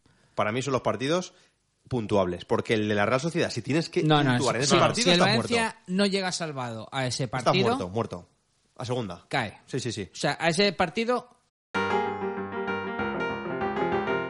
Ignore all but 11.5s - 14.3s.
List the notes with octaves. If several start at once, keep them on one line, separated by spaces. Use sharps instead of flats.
G2 A#4
G3 A#3 G#4
G2
G3 A#3
G2
G3 A#3
G2 A#4
G3 A#3
C#2 A#4
C3 F3
A#4
C#2
C3 F3
C#2 G4
C3 F3 G#4
C#2 G4
C3 F3 A#4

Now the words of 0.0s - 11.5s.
Para mí son los partidos puntuables. Porque el de la Real Sociedad, si tienes que No, no, puntuar en ese no, partido, si el estás Valencia muerto. no llega salvado a ese partido, muerto, muerto. A segunda. cae. Sí, sí, sí. O sea, a ese partido